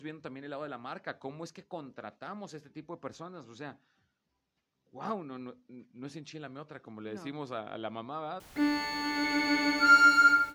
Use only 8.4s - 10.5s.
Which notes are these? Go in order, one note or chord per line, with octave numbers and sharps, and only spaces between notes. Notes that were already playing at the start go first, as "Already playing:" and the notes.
D4 C#7
F6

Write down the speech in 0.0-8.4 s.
viendo también el lado de la marca, cómo es que contratamos a este tipo de personas, o sea... Wow, no, no, no es enchilame otra, como le No. decimos a, a la mamá, "¿verdad?